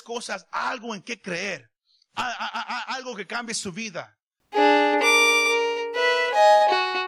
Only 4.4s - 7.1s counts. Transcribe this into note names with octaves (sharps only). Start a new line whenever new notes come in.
D4 G#4
A#4 D6
A#4
B4 E5
D#5 G#5
F#4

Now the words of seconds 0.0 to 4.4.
cosas, algo en qué creer, a, algo que cambie su vida.